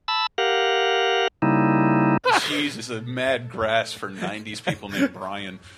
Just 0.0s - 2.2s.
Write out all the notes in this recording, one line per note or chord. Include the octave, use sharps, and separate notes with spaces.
A5 B5 E6
G4 A#4 F5 F#5
C#3 G3 A#3 D#4 E4